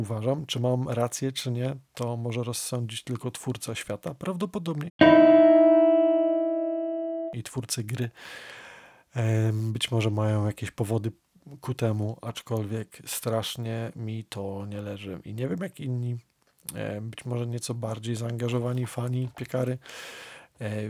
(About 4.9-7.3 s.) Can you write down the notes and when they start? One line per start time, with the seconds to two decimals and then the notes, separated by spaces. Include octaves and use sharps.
5.01 D#4 E4